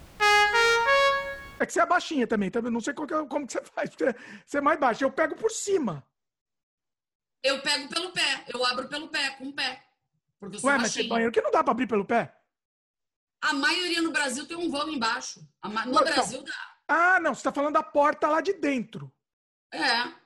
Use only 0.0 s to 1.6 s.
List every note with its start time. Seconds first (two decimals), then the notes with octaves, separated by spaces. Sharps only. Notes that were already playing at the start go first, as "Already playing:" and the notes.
0.21 G#4
0.54 A#4
0.87 C#5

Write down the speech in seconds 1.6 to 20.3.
É que você é baixinha também, também não sei como, como que você faz. Você, é mais baixa. Eu pego por cima. Eu pego pelo pé. Eu abro pelo pé, com o pé. Porque eu sou Ué, mas tem banheiro que não dá pra abrir pelo pé? A maioria no Brasil tem um vão embaixo. No não, Brasil dá. Ah, não. Você tá falando da porta lá de dentro. É.